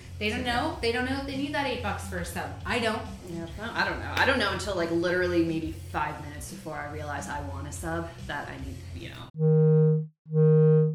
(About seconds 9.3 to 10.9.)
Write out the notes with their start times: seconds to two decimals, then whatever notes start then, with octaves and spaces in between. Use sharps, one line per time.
9.37 D#3
10.28 D#3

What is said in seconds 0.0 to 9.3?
they don't know they don't know if they need that eight bucks for a sub. I don't. Yeah, well, I don't know. I don't know until like literally maybe five minutes before I realize I want a sub that I need, you know.